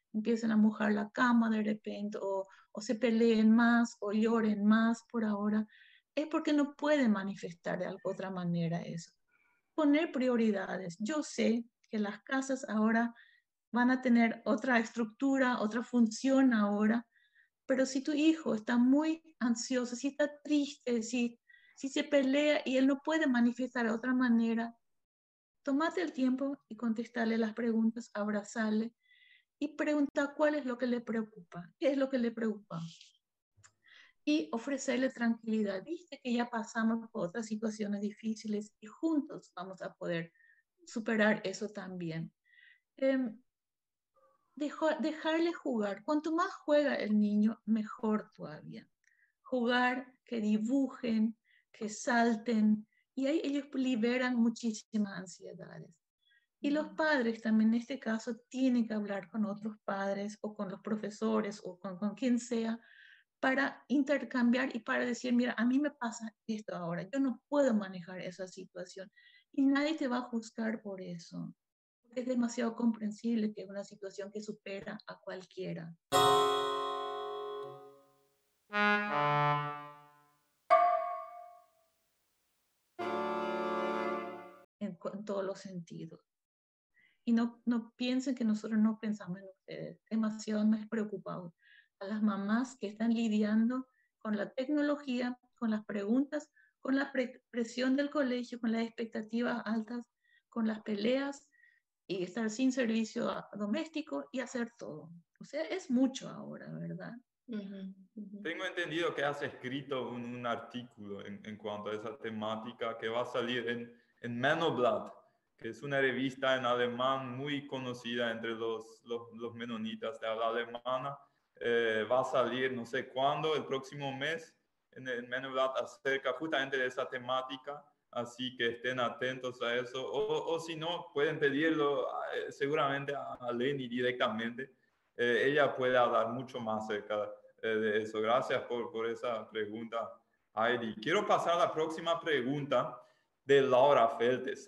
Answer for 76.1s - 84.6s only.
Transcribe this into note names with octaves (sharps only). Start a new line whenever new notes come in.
C#3 F#4 C5 E5 A#5 D#6
G#3
D3
E5 F5 C#6 D6
A2 F#3 D4 F4 D5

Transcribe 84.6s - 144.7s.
en, todos los sentidos. Y no, no piensen que nosotros no pensamos en ustedes, demasiado más preocupados. A las mamás que están lidiando con la tecnología, con las preguntas, con la presión del colegio, con las expectativas altas, con las peleas y estar sin servicio doméstico y hacer todo. O sea, es mucho ahora, ¿verdad? Tengo entendido que has escrito un, artículo en, cuanto a esa temática que va a salir en, en Manoblad, que es una revista en alemán muy conocida entre los, los, menonitas de habla alemana. Eh, va a salir no sé cuándo, el próximo mes, en el Manoblad acerca justamente de esa temática. Así que estén atentos a eso. O, o si no, pueden pedirlo eh, seguramente a Leni directamente eh, ella puede hablar mucho más acerca eh, de eso. Gracias por, por esa pregunta, Heidi. Quiero pasar a la próxima pregunta de Laura Feltes.